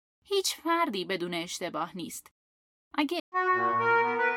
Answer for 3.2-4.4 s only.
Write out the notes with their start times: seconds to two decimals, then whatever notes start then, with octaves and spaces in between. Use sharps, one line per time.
3.34 F#4
3.53 A#2
3.79 A#4
4.02 B3
4.18 B4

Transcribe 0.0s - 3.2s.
هیچ فردی بدون اشتباه نیست. اگه